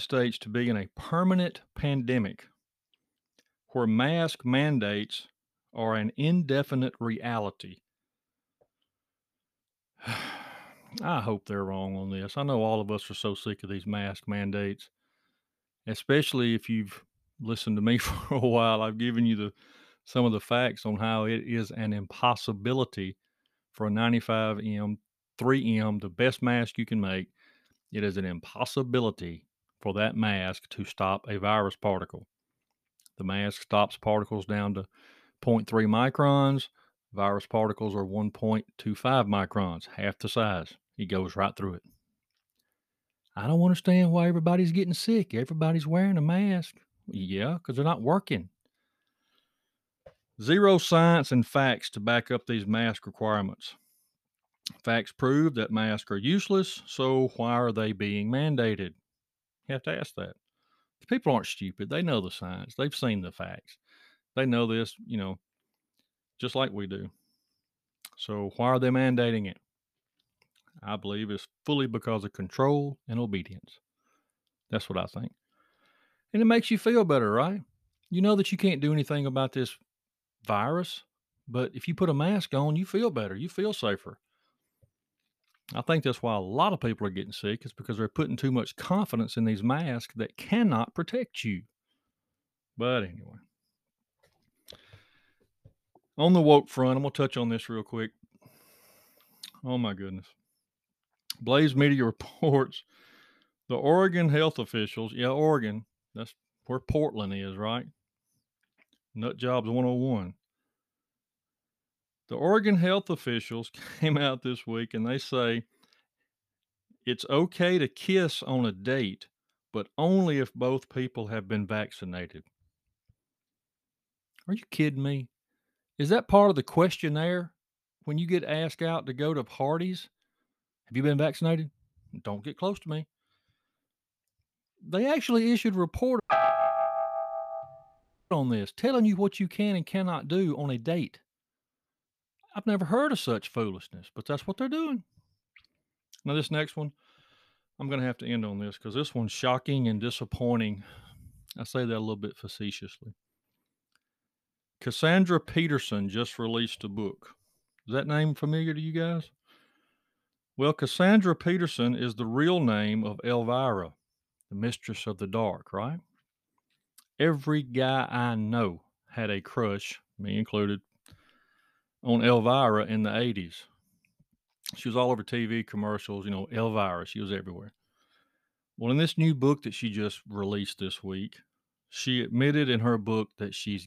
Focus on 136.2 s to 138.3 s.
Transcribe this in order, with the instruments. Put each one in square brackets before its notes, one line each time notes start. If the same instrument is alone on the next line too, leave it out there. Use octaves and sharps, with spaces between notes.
[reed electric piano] E5 G5 G#5 D6 D#6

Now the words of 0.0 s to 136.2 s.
States to be in a permanent pandemic where mask mandates are an indefinite reality. I hope they're wrong on this. I know all of us are so sick of these mask mandates, especially if you've listened to me for a while. I've given you the some of the facts on how it is an impossibility for a 95M 3M, the best mask you can make. It is an impossibility for that mask to stop a virus particle. The mask stops particles down to 0.3 microns. Virus particles are 1.25 microns, half the size. It goes right through it. I don't understand why everybody's getting sick. Everybody's wearing a mask. Yeah, because they're not working. Zero science and facts to back up these mask requirements. Facts prove that masks are useless, so why are they being mandated? You have to ask that. The people aren't stupid. They know the science. They've seen the facts. They know this, you know, just like we do. So why are they mandating it? I believe it's fully because of control and obedience. That's what I think. And it makes you feel better, right? You know that you can't do anything about this virus, but if you put a mask on, you feel better. You feel safer. I think that's why a lot of people are getting sick is because they're putting too much confidence in these masks that cannot protect you. But anyway, on the woke front, I'm going to touch on this real quick. Oh my goodness. Blaze Media reports the Oregon health officials, yeah, Oregon, that's where Portland is, right? Nut Jobs 101. The Oregon health officials came out this week and they say it's okay to kiss on a date, but only if both people have been vaccinated. Are you kidding me? Is that part of the questionnaire when you get asked out to go to parties? Have you been vaccinated? Don't get close to me. They actually issued a report